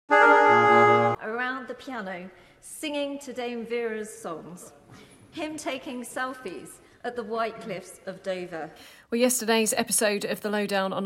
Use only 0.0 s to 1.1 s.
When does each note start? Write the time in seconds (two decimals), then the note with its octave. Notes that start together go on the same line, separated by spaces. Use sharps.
0.10 D4 G#4
0.21 A#4
0.29 D4 G#4
0.49 A#2
0.68 A#2
0.87 A#2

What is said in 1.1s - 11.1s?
around the piano singing to Dame Vera's songs, him taking selfies at the White Cliffs of Dover. Well, yesterday's episode of The Lowdown on